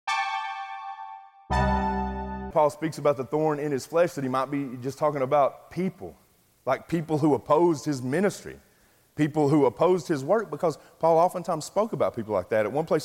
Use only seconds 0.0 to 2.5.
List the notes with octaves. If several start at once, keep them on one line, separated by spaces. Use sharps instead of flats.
G5 A5 C#6 D6
C2 G3 D#5 F#5 A5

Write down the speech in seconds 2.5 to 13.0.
Paul speaks about the thorn in his flesh, that he might be just talking about people, like people who opposed his ministry people who opposed his work because Paul oftentimes spoke about people like that. At one place,